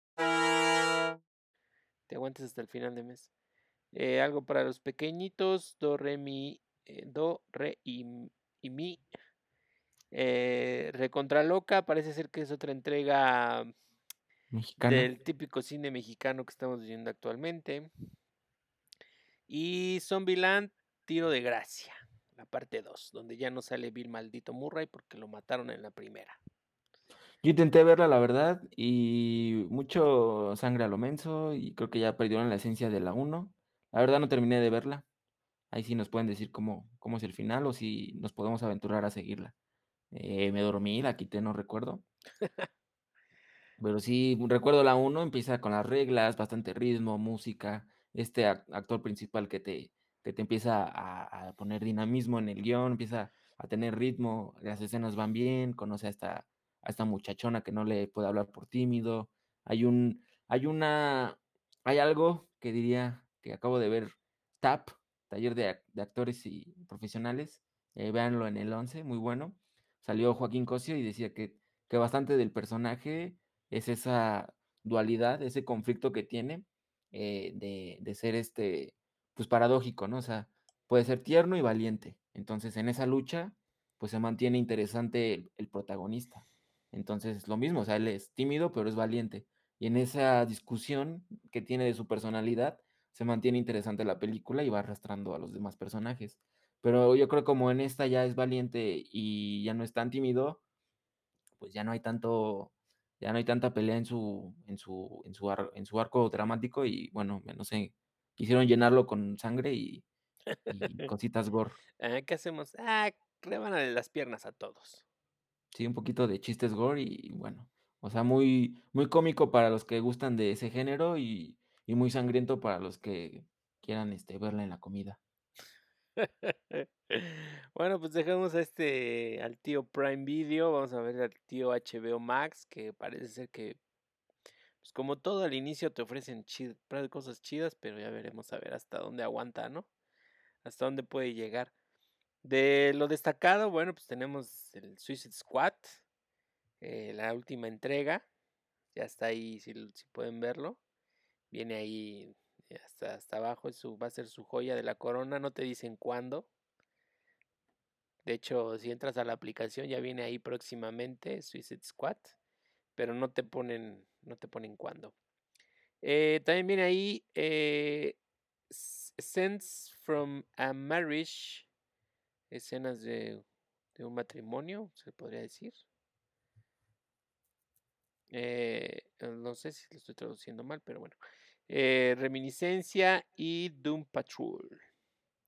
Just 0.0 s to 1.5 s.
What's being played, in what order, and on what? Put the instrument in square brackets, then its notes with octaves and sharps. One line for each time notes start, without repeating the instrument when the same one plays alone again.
[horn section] E3 E4 A#4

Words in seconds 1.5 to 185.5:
Te aguantes hasta el final de mes. Eh, algo para los pequeñitos. Do, re, mi. Eh, do, re y, y mi. Eh, Recontra Loca. Parece ser que es otra entrega Mexicano. del típico cine mexicano que estamos viviendo actualmente. Y Zombieland, Tiro de Gracia, parte 2, donde ya no sale Bill Maldito Murray porque lo mataron en la primera. Yo intenté verla, la verdad, y mucho sangre a lo menso, y creo que ya perdieron la esencia de la 1. La verdad no terminé de verla. Ahí sí nos pueden decir cómo, cómo es el final o si nos podemos aventurar a seguirla. Eh, me dormí, la quité, no recuerdo. Pero sí, recuerdo la 1, empieza con las reglas, bastante ritmo, música, este ac- actor principal que te, que te empieza a, poner dinamismo en el guion, empieza a tener ritmo, las escenas van bien, conoce a esta, muchachona que no le puede hablar por tímido. Hay un, hay una, hay algo que diría que acabo de ver, TAP, Taller de, de Actores y Profesionales, eh, véanlo en el 11, muy bueno. Salió Joaquín Cosio y decía que, que bastante del personaje es esa dualidad, ese conflicto que tiene eh, de, de ser este, pues paradójico, ¿no? O sea, puede ser tierno y valiente. Entonces, en esa lucha, pues se mantiene interesante el, protagonista. Entonces, lo mismo, o sea, él es tímido, pero es valiente. Y en esa discusión que tiene de su personalidad, se mantiene interesante la película y va arrastrando a los demás personajes. Pero yo creo como en esta ya es valiente y ya no es tan tímido, pues ya no hay tanto, ya no hay tanta pelea en su, en su, en su, en su arco dramático y bueno, no sé, quisieron llenarlo con sangre y, y cositas gore. Ah, ¿Qué hacemos? Ah, rebánale las piernas a todos. Sí, un poquito de chistes gore y bueno, o sea, muy, muy cómico para los que gustan de ese género y, y muy sangriento para los que quieran este, verla en la comida. Bueno, pues dejamos a este al tío Prime Video, vamos a ver al tío HBO Max, que parece ser que, pues como todo al inicio te ofrecen cosas chidas, pero ya veremos a ver hasta dónde aguanta, ¿no? Hasta dónde puede llegar. De lo destacado, bueno, pues tenemos el Suicide Squad, eh, la última entrega, ya está ahí, si, si pueden verlo, viene ahí eh, hasta, hasta abajo, va a ser su joya de la corona, no te dicen cuándo. De hecho, si entras a la aplicación ya viene ahí próximamente Suicide Squad, pero no te ponen, no te ponen cuándo. Eh, también viene ahí eh, Scenes from a Marriage, escenas de, de un matrimonio, se podría decir. Eh, no sé si lo estoy traduciendo mal, pero bueno. Eh, Reminiscencia y Doom Patrol.